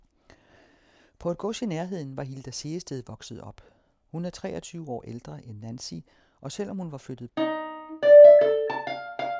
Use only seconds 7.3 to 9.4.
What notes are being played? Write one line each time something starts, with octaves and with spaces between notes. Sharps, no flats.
D#4
D5
E5
A4
A5
F5
F5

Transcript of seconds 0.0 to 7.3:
På et gods i nærheden var Hilda Seested vokset op. Hun er 23 år ældre end Nancy, og selvom hun var flyttet